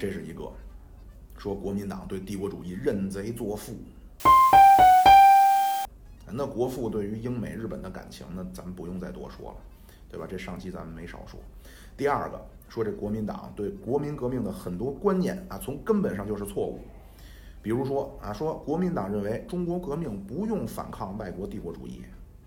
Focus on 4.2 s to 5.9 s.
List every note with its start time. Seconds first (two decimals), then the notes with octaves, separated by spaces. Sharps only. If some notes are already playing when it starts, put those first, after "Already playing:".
4.25 C6
4.53 G5
4.79 F#5
5.06 G5